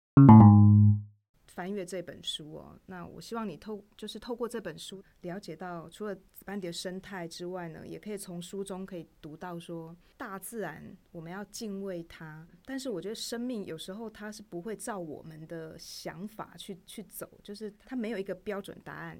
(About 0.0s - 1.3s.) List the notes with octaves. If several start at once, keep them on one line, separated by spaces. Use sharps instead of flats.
C#3
A2
G#2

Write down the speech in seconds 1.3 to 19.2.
翻阅这本书哦，那我希望你透就是透过这本书了解到，除了紫斑蝶生态之外呢，也可以从书中可以读到说，大自然我们要敬畏它，但是我觉得生命有时候它是不会照我们的想法去去走，就是它没有一个标准答案。